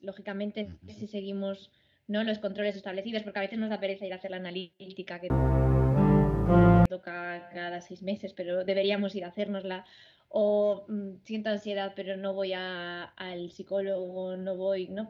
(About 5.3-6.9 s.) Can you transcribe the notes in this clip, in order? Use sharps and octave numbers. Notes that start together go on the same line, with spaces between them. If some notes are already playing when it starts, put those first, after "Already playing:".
Already playing: C2 C3
A1 A2 D3 G3
F3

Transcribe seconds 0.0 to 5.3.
Lógicamente, si seguimos ¿no? los controles establecidos, porque a veces nos da pereza ir a hacer la analítica que